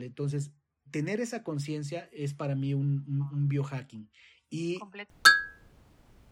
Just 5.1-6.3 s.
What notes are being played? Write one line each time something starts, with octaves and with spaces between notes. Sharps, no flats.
E6 G6 G#6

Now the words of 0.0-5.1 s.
Entonces, tener esa conciencia es para mí un, biohacking y